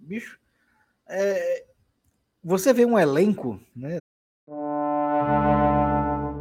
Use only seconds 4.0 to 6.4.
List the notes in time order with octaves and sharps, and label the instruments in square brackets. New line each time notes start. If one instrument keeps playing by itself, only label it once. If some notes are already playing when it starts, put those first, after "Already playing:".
[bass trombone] D3
[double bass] C#2